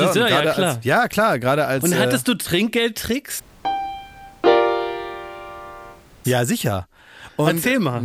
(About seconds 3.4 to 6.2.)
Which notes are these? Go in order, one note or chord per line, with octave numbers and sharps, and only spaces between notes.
G5
F4 G4 A#4 D5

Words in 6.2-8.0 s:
Ja, sicher. Und, Erzähl mal.